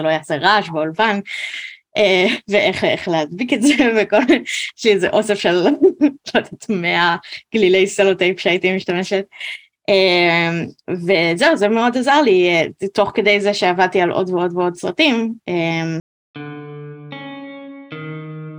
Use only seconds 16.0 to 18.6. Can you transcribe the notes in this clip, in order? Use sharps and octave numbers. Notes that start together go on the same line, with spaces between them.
D3
C#4
D#3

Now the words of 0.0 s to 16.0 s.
לא יעשה רעש באולפן אה, ואיך להדביק את זה וכל איזה אוסף של לא יודעת מאה גלילי סלוטייפ שהייתי משתמשת. אה, וזהו זה מאוד עזר לי אה, תוך כדי זה שעבדתי על עוד ועוד ועוד סרטים